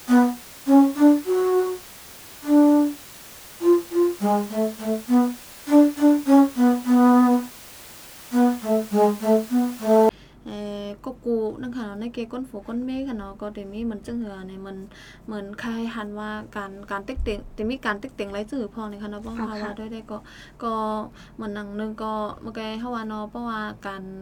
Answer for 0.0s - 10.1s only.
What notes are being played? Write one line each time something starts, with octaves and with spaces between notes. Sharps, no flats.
B3
C#4
D4
F#4
D4
F4
F4
G#3
A3
A3
B3
D4
D4
C#4
B3
B3
B3
A3
G#3
A3
B3
A3